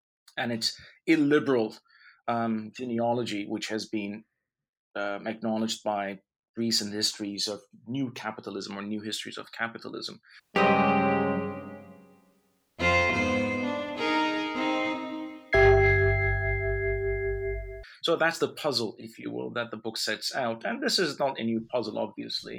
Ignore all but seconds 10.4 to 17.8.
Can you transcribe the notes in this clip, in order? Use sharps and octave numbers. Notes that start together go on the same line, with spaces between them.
G2 C#3 F#3 G#3 C4 G4 D#5
F2 F4 C5
G#2 B3 C5
D4
D#4 G#4 A#4
C4 D#4
G1 G4 E5 G#6 C7